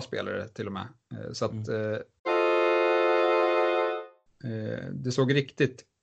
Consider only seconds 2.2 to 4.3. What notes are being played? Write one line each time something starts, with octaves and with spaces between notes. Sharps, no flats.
F4 F#4 A4 C5 D#5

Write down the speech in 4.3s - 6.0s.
Eh, det såg riktigt